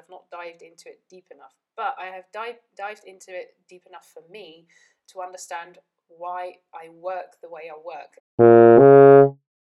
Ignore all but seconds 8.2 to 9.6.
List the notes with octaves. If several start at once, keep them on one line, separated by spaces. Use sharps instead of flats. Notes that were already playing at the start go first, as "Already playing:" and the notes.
A#2
C#3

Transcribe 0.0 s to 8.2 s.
I've not dived into it deep enough, but I have dive, dived into it deep enough for me to understand why I work the way I work.